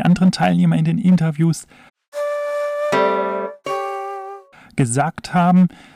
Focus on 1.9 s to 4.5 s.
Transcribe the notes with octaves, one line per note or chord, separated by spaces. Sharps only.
D5
G3 A3 C4
G4 C#5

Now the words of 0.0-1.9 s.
anderen Teilnehmer in den Interviews